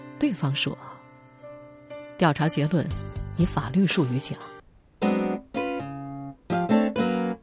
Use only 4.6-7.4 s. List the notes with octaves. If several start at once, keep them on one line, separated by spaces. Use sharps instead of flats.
F#3 G#3 B3 C4 D4 F#4
C#4 F4 B4
C#3
F3 G4 E5 F5
A3 C4 D4 A4 C#5
F#3 A#3 C#4 B4